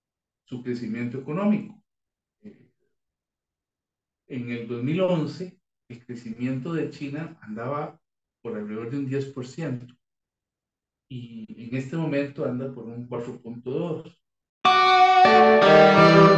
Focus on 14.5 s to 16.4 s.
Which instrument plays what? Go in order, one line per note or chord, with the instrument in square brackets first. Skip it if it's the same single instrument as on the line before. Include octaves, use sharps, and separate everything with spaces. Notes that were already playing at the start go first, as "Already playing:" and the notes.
[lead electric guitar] F#4 [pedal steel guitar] D6
[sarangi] A3 [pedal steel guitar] D5
[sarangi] D#3 [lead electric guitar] G3
[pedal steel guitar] E3 [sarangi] D5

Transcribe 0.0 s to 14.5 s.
su crecimiento económico. Eh, en el 2011, el crecimiento de China andaba por alrededor de un 10% y en este momento anda por un 4.2%,